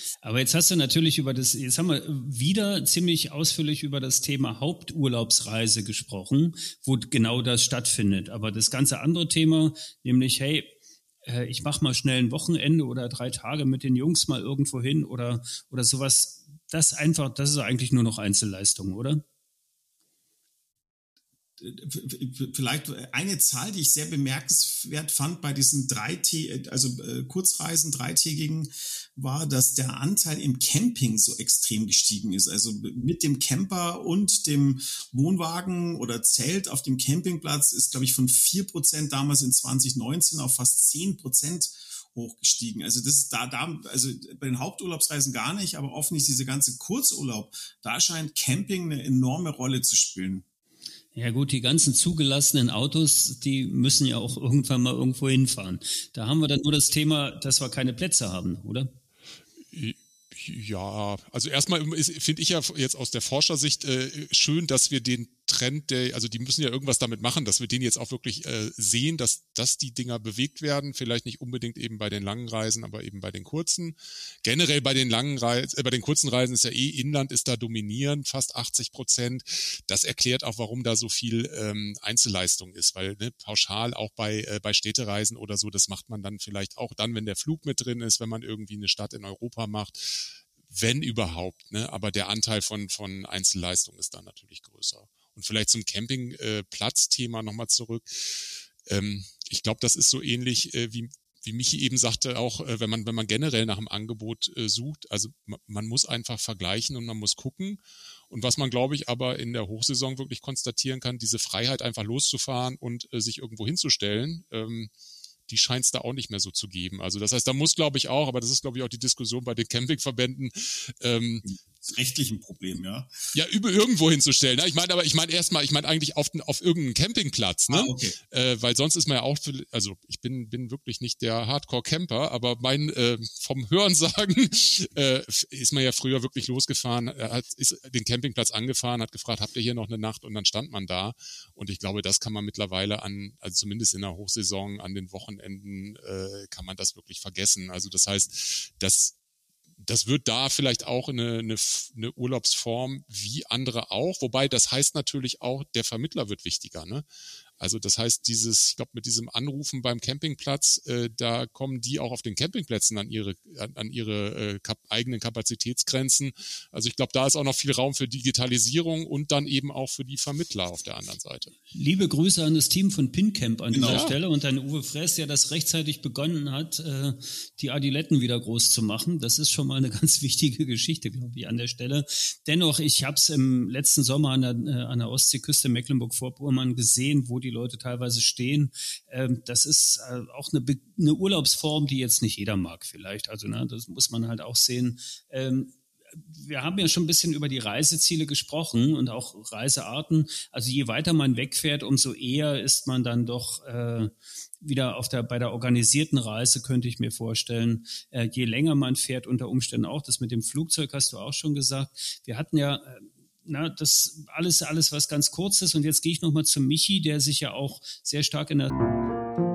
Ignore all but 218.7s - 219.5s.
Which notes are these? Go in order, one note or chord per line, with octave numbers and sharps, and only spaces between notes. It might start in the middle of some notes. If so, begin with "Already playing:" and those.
Already playing: C2
A#2
A#3
F3